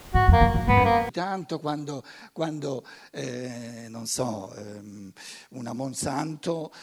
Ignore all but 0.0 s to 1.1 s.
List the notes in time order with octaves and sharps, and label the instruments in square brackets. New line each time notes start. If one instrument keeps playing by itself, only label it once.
[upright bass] G#2 [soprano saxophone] F#4
[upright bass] F2
[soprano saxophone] A#3
[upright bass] F#2
F#2
[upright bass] G#2 [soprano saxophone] B3
[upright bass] F#2
[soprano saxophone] A#3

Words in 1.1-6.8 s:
tanto quando, quando eh, non so, ehm, una Monsanto